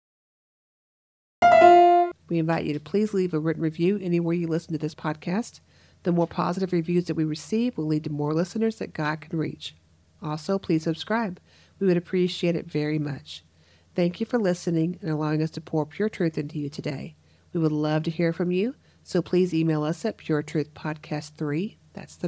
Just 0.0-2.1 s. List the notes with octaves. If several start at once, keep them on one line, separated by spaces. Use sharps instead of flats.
F5
E5
F4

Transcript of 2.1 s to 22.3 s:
we invite you to please leave a written review anywhere you listen to this podcast. The more positive reviews that we receive will lead to more listeners that God can reach. Also, please subscribe. We would appreciate it very much. Thank you for listening and allowing us to pour pure truth into you today. We would love to hear from you, so please email us at puretruthpodcast3, that's the